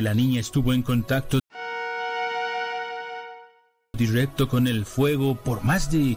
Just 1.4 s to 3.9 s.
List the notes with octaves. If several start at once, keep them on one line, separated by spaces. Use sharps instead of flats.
A#4 F#5